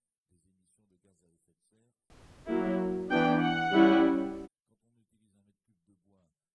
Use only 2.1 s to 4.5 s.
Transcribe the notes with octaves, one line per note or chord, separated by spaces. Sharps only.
F#3 A#3 E4
E3 B3 D4 G5
F#5
G3 C#4 E4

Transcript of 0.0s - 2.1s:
des émissions de gaz à effet de serre.